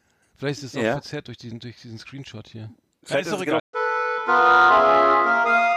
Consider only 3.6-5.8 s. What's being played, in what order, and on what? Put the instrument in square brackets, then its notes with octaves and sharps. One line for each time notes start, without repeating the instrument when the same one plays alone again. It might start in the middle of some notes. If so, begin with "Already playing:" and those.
[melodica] A4 B4
B3 F4 A#4 B4
C#4 F4 G#4 E5
A#3 A#4
F5 D#6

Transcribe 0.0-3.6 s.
vielleicht ist es auch Ja. verzerrt durch diesen, durch diesen Screenshot hier. Ja, ist doch egal.